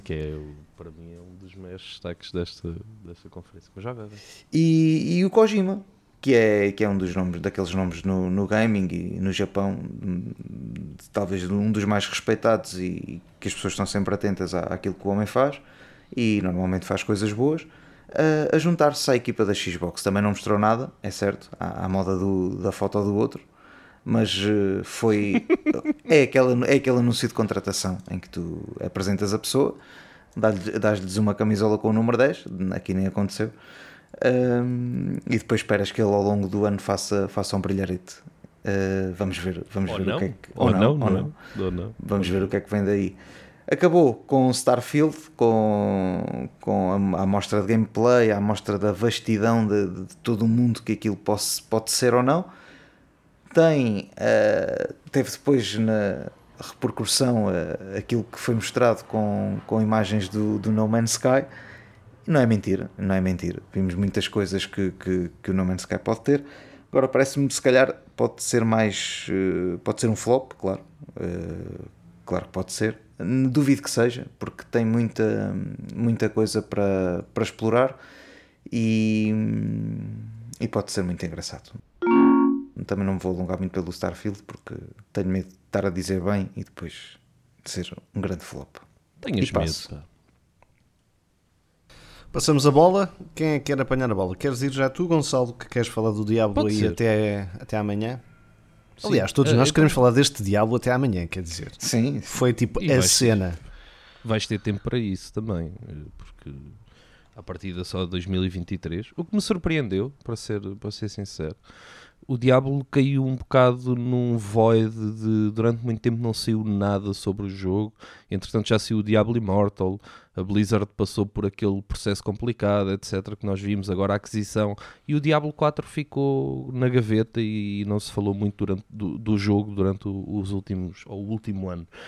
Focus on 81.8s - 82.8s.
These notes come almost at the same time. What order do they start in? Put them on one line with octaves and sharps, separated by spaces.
F4 A#3 C#4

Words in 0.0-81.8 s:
Que é, para mim, é um dos maiores destaques desta, desta conferência. Mas já E, e o Kojima, que é, que é um dos nomes, daqueles nomes no, no gaming e no Japão, talvez um dos mais respeitados e que as pessoas estão sempre atentas à, àquilo que o homem faz e normalmente faz coisas boas. A, a juntar-se à equipa da Xbox também não mostrou nada, é certo, à, à moda do, da foto do outro, mas eh, foi. é, aquela, é aquele anúncio de contratação em que tu apresentas a pessoa, dás-lhes uma camisola com o número 10, aqui nem aconteceu, um, e depois esperas que ele ao longo do ano faça, faça um brilharete. Uh, vamos ver, vamos ou ver não. o que é que. Ou, ou não, não, ou não. Ou não. Vamos ver o que é que vem daí. Acabou com Starfield, com, com a, a amostra de gameplay, a amostra da vastidão de, de, todo o mundo que aquilo pode, pode ser ou não tem, uh, teve depois na repercussão uh, aquilo que foi mostrado com, com imagens do, do No Man's Sky. Não é mentira, não é mentira. Vimos muitas coisas que, que, que o No Man's Sky pode ter. Agora parece-me se calhar pode ser mais. Uh, pode ser um flop, claro. Claro que pode ser. Duvido que seja, porque tem muita, muita coisa para, para explorar e e pode ser muito engraçado.